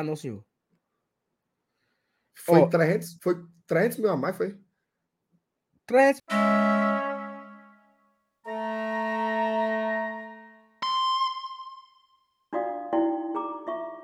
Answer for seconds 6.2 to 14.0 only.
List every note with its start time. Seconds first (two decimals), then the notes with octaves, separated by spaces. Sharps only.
6.30 G#3 C#4 E5
8.46 A3 A#5
10.83 C6
12.53 D4 F4 F#4 D5 F5 D#6
12.93 D#4 E4 F#4 D5 G5 C6
13.35 G#4 A#5 D6
13.67 F4 E5 C#6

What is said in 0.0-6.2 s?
não, senhor. Foi, Ó. 300, foi 300 mil a mais, foi? 300